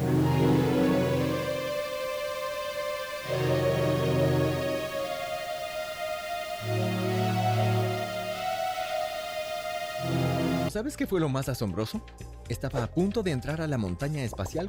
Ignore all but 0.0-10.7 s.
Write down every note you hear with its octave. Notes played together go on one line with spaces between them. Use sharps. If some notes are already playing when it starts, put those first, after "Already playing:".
Already playing: F2 C3 D#3 F#3
G#4 A#4
A4 B4
B4 C#5
C5 D5
F2 C3 D#3 F#3 C#5 D#5
D#5 F5
A2 F#3 D#5 F5
E5 F#5
D#5 F5
E5 F#5
D#5 F5
D#5 F5
D#5 F5
F2 C3 E3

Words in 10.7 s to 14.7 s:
¿sabes qué fue lo más asombroso? Estaba a punto de entrar a la montaña espacial